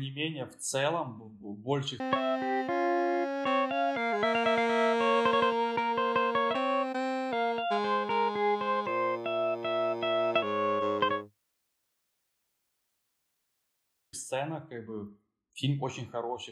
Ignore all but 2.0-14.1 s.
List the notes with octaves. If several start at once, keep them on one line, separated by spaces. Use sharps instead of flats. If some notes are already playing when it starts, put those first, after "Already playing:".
Already playing: C4
C#5
E5
G4
C#4 F4
C4 C#5
C#4 F5
A#3 F5
G#3
A#3 E5
F5
E5
F5
E5
C#5
C5
C#5
C5
A#4
A#3 A#4
C5
C5
C#5
E5
C4 C#5
C4
A#3 F5
F5
G#3
C5
G#3 A#4
G#4
C5
A#2 C5
E5
E5
E5
E5
G#2 C#5
G#2
C5
C#5